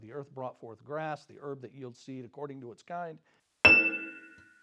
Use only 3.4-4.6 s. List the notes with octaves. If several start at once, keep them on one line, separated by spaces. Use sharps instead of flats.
E7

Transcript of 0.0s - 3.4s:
the earth brought forth grass, the herb that yields seed according to its kind,